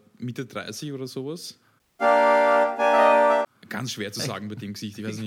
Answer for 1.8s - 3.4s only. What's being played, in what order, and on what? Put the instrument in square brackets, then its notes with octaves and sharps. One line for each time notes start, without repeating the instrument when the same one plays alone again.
[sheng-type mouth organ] A#3 D4 G4 F5
A#3 D4 G4 G#5
E5
D#5
E5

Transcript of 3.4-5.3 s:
Ganz schwer zu sagen bei dem Gesicht, ich weiß Ich nicht.